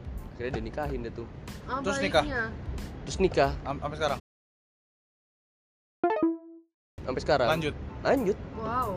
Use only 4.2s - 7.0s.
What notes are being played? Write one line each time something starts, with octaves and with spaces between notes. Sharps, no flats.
F4
A4
D#5
E4